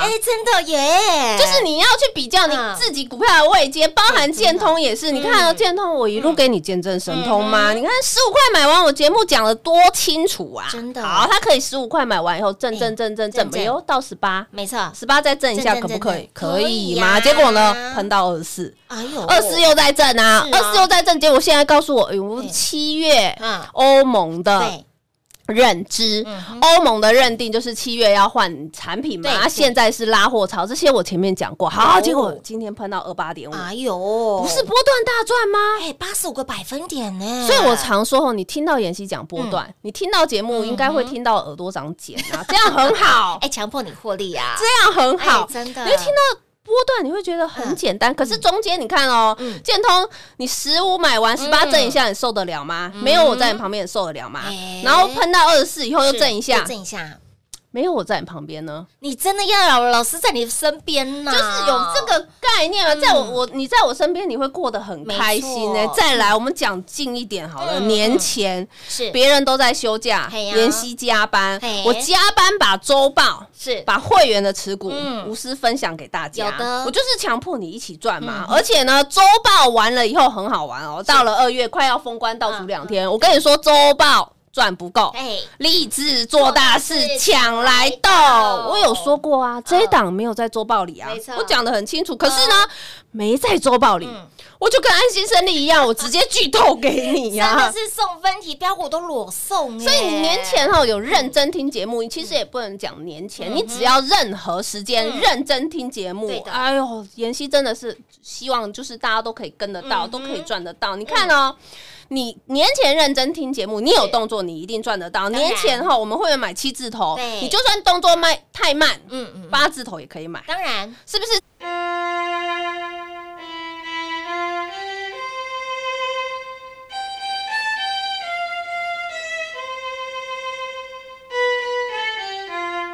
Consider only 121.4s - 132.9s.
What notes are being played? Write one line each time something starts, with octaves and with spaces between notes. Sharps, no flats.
F4
E4
E4
F4
G4
C5
G5
G5
A5
G5
F5
F5
E5
C5
B4
B4
A4
G4
F4